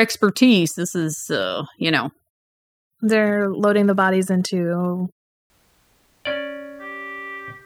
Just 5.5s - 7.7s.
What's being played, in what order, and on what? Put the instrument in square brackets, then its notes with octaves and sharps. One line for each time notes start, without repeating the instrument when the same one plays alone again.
[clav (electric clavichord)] C#4 D5
[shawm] G4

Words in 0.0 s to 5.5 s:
expertise. This is, uh, you know, They're loading the bodies into.